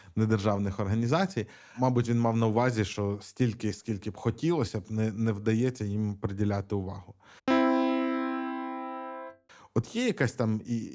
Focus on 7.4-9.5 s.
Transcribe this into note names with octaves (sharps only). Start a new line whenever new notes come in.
C4 E4